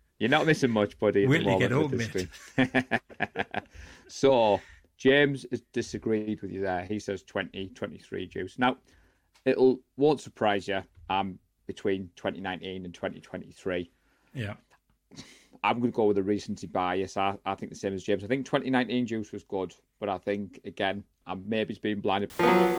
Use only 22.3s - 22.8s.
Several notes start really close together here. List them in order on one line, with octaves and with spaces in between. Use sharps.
F3 B3 F#3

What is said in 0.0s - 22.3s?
You're not missing much, buddy. till you get home, screen. so James has disagreed with you there. He says 2023 juice. Now, it'll won't surprise you. I'm between 2019 and 2023. Yeah, I'm going to go with a recency bias. I, I think the same as James. I think 2019 Juice was good, but I think, again, I'm maybe he's been blinded